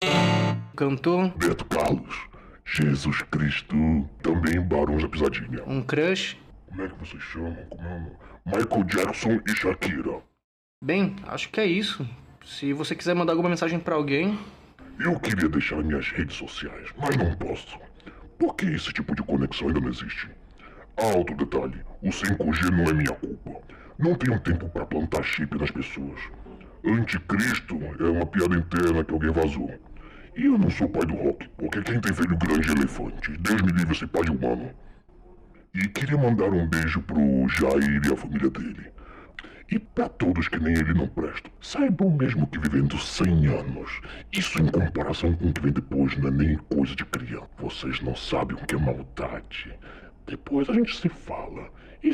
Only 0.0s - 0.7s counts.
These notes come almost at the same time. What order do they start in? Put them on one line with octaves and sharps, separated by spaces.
F#3 D3 F3 A2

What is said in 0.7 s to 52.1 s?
cantor. Beto Carlos. Jesus Cristo. Também Barões da Pisadinha. Um crush. Como é que vocês chamam? Como é? Michael Jackson e Shakira. Bem, acho que é isso. Se você quiser mandar alguma mensagem para alguém. Eu queria deixar minhas redes sociais, mas não posso. Por que esse tipo de conexão ainda não existe? Alto detalhe: o 5G não é minha culpa. Não tenho tempo para plantar chip nas pessoas. Anticristo é uma piada interna que alguém vazou. E eu não sou pai do rock, porque quem tem filho grande é elefante. Deus me livre esse pai humano. E queria mandar um beijo pro Jair e a família dele. E para todos que nem ele não prestam, saibam mesmo que vivendo 100 anos, isso em comparação com o que vem depois não é nem coisa de criança. Vocês não sabem o que é maldade. Depois a gente se fala. E